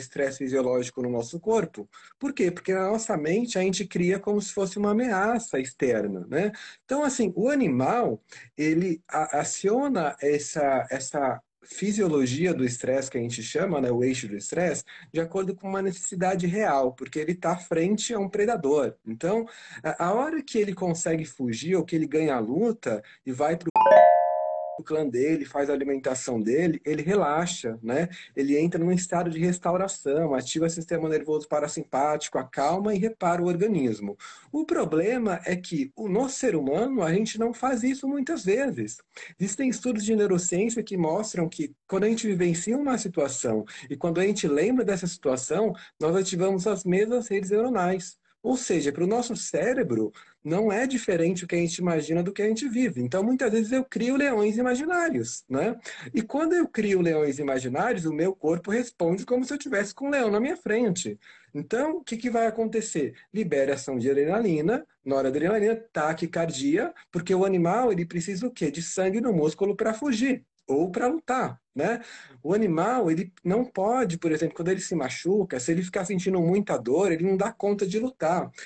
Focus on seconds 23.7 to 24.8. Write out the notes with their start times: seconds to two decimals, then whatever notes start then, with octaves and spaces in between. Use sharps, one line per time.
23.76 A5
23.81 B5
23.86 C#5
23.91 D#5
23.96 F5